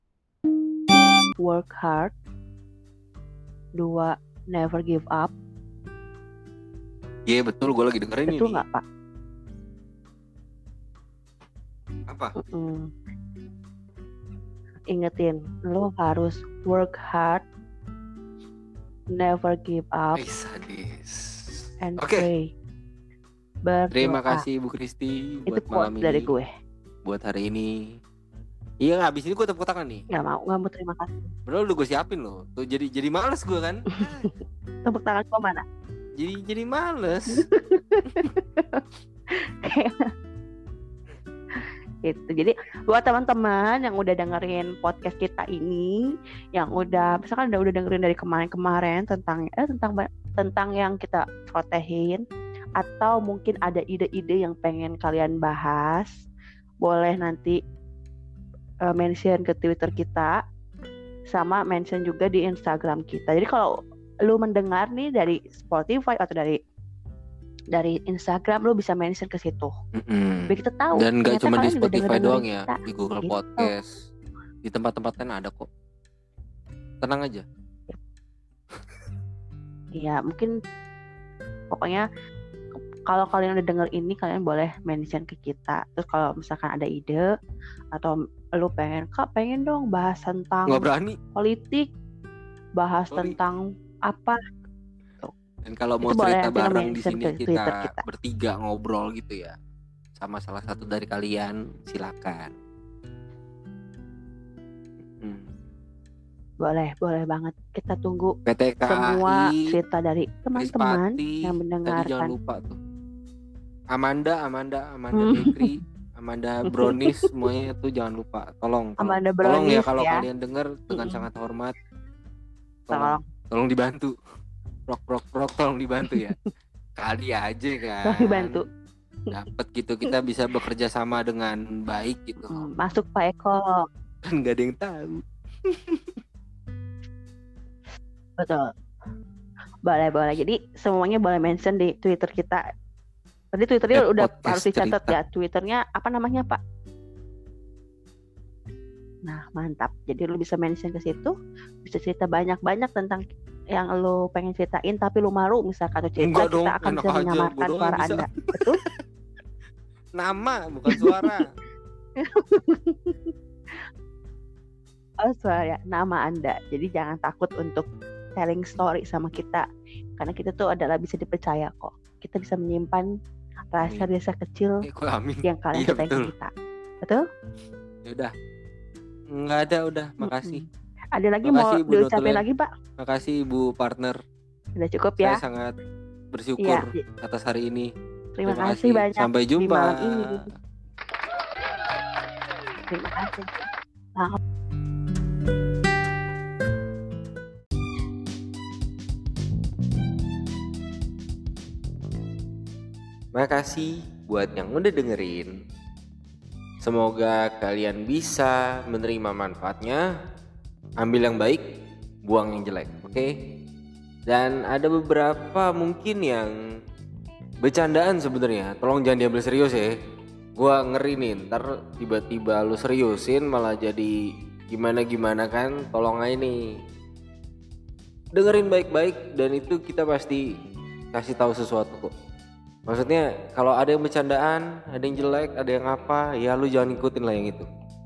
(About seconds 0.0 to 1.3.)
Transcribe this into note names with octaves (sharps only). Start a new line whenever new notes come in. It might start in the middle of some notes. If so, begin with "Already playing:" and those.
D#4
G3 C#4 G5 D6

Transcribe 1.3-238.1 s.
work hard, dua never give up, Iya betul, gue lagi dengerin betul ini. nggak pak? Apa? Mm-mm. Ingetin, lu harus work hard, never give up, Eh, sadis. and Oke. pray. Berdoa. Terima kasih Bu Kristi Itu buat malam quote ini. dari gue. Buat hari ini. Iya nggak, abis ini gue tepuk tangan nih. Nggak mau, nggak mau terima kasih. Padahal udah gue siapin loh. Tuh jadi jadi males gue kan. Tepuk tangan gue mana? jadi jadi males. gitu. Jadi buat teman-teman yang udah dengerin podcast kita ini yang udah misalkan udah udah dengerin dari kemarin-kemarin tentang eh tentang tentang yang kita protein atau mungkin ada ide-ide yang pengen kalian bahas boleh nanti uh, mention ke Twitter kita sama mention juga di Instagram kita. Jadi kalau lu mendengar nih dari Spotify atau dari dari Instagram lu bisa mention ke situ. Mm-mm. Biar kita tahu. Dan gak cuma di Spotify doang ya, kita. di Google Gitu. Podcast, di tempat-tempat kan ada kok. Tenang aja. Iya, mungkin pokoknya kalau kalian udah denger ini kalian boleh mention ke kita. Terus kalau misalkan ada ide atau lu pengen, "Kak, pengen dong bahas tentang Nggak berani. politik, bahas Sorry. tentang apa?" Dan kalau mau Itu cerita bareng di sini kita, Twitter kita. bertiga ngobrol gitu ya, sama salah satu dari kalian, silakan. Hmm. Boleh, boleh banget. Kita tunggu PT semua cerita dari teman-teman yang tadi jangan mendengarkan. lupa tuh. Amanda, Amanda, Amanda Hmm. Bakery, Amanda Brownies, semuanya itu jangan lupa. Tolong, tolong, Amanda tolong ya Brownies kalau ya. kalian dengar dengan sangat hormat. Tolong. Tolong, tolong dibantu. Prok, prok, prok, tolong dibantu ya. Kali aja kan. Tolong dibantu. Dapat gitu kita bisa bekerja sama dengan baik gitu. Hmm, masuk Pak Eko. Kan nggak ada yang tahu. Betul. Boleh, boleh. Jadi semuanya boleh mention di Twitter kita. Tadi Twitternya At udah harus dicatat cerita. ya. Twitternya apa namanya Pak? Nah mantap. Jadi lu bisa mention ke situ, bisa cerita banyak-banyak tentang yang lu pengen ceritain, tapi lu malu misalkan atau cerita Enggak kita dong, akan bisa aja, menyamarkan suara bisa. anda. Betul? Nama bukan suara. Oh suara nama anda. Jadi jangan takut untuk telling story sama kita, karena kita tuh adalah bisa dipercaya kok. Kita bisa menyimpan rasa-rasa kecil Eh, amin. yang kalian Iya, betul. kita. Betul? Ya udah. Enggak ada udah, makasih. Mm-mm. Ada lagi Makasih, mau Bu diucapin lagi, Pak? Makasih Ibu partner. Sudah cukup ya. Saya sangat bersyukur Iya. atas hari ini. Terima, kasih banyak Sampai di jumpa. malam ini. Terima kasih. Makasih buat yang udah dengerin. Semoga kalian bisa menerima manfaatnya, ambil yang baik, buang yang jelek, oke? Dan ada beberapa mungkin yang bercandaan sebenarnya, tolong jangan diambil serius ya. Gua ngeri nih, ntar tiba-tiba lu seriusin malah jadi gimana-gimana kan, tolong aja nih. Dengerin baik-baik dan itu kita pasti kasih tahu sesuatu kok. Maksudnya kalau ada yang bercandaan, ada yang jelek, ada yang apa, ya lu jangan ikutin lah yang itu.